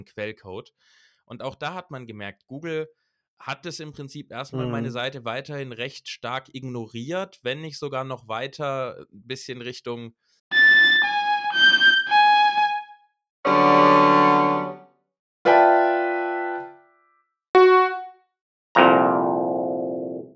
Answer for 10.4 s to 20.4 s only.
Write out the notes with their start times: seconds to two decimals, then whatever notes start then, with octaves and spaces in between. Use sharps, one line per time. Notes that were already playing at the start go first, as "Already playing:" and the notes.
10.53 A6
11.04 G#5
11.53 G6
12.08 G#5
13.45 D3 F#3 G3 B3 C#4
15.45 F4 B4 D5 E5 G5 A5
17.55 F#4
18.75 C2 F2 A#2 A#5